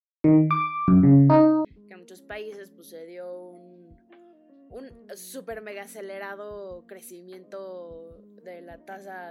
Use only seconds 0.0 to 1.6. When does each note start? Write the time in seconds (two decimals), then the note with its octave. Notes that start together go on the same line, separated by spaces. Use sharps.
0.24 D#3
0.51 D6
0.88 F#2
1.03 C#3
1.30 D#4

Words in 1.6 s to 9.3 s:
que en muchos países, pues se dio un, un súper mega acelerado crecimiento de la tasa